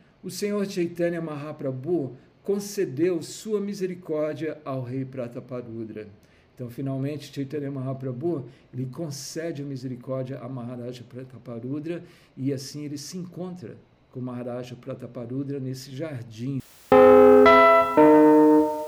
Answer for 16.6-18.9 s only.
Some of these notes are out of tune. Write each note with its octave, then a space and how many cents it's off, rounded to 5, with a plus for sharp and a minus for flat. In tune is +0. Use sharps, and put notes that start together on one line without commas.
C4 -20 G#4 +10
E5 +20 B5 +0
D#4 -35 A#4 -20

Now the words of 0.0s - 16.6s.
o Senhor Chaitanya Mahaprabhu concedeu sua misericórdia ao rei Prataparudra. Então, finalmente, Chaitanya Mahaprabhu ele concede a misericórdia a Maharaja Prataparudra e assim ele se encontra com Maharaja Prataparudra nesse jardim.